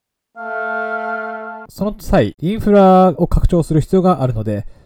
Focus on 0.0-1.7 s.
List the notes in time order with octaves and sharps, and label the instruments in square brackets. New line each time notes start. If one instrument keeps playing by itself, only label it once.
[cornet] A3 [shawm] F5